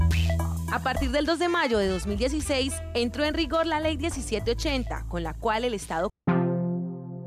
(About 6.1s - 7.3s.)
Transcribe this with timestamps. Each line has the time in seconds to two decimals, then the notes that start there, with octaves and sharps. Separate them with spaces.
6.27 C3 F3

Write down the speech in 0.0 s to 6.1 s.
A partir del 2 de mayo de 2016 entró en rigor la Ley 1780, con la cual el Estado